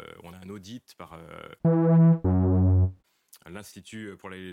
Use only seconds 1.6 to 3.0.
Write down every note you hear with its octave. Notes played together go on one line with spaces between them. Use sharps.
E3
F#2